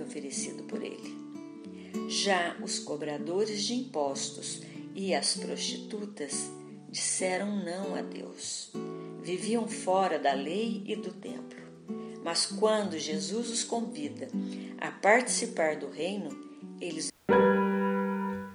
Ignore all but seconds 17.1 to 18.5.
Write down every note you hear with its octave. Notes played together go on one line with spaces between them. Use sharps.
G3 A#4 B4 G#6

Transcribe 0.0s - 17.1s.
oferecido por ele. Já os cobradores de impostos e as prostitutas disseram não a Deus. Viviam fora da lei e do templo. Mas quando Jesus os convida a participar do reino, eles